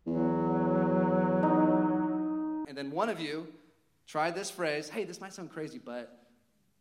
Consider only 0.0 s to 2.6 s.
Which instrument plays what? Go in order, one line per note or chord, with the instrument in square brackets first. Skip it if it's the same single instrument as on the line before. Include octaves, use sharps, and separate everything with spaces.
[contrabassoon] E2 [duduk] F#3
[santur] D#4